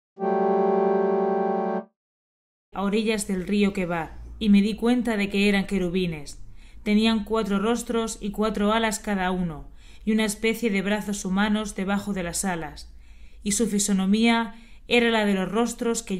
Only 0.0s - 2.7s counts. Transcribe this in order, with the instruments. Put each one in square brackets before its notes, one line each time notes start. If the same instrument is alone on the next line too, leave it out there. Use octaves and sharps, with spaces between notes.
[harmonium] F#3 G3 A3 G4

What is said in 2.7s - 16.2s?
a orillas del río Quebar, y me di cuenta de que eran querubines. Tenían cuatro rostros y cuatro alas cada uno, y una especie de brazos humanos debajo de las alas, y su fisonomía era la de los rostros que